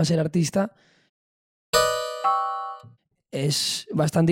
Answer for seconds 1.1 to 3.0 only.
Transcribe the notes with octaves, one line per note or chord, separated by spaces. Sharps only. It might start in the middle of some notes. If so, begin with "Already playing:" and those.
B4 D5 D#5
G5 C#6 E6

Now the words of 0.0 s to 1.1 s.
a ser artista